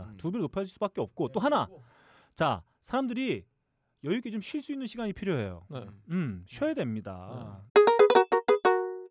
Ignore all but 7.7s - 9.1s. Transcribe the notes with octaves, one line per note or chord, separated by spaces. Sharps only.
G#4
A#4
G#4 B4
B4
F#4 A#4
F#4 A#4
G#4 B4
F#4 A#4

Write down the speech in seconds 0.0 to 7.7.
음. 두 배로 높아질 수밖에 없고 또 하나. 자, 사람들이 여유 있게 좀 쉴 수 있는 시간이 필요해요. 네. 음, 쉬어야 됩니다.